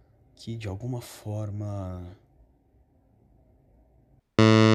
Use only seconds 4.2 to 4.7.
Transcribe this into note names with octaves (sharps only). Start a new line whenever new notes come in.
A2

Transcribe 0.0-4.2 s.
Que de alguma forma